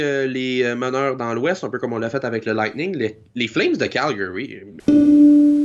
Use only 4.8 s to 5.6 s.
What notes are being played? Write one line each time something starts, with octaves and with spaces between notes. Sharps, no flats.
D4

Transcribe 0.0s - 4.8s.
les meneurs dans l'Ouest, un peu comme on l'a fait avec le Lightning. Les, les Flames de Calgary,